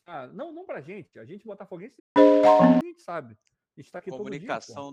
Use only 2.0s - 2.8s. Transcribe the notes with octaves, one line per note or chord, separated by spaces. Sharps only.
D4 G#4 C5 D#5
D#5 F#5 A#5 C6
F3 B3 C4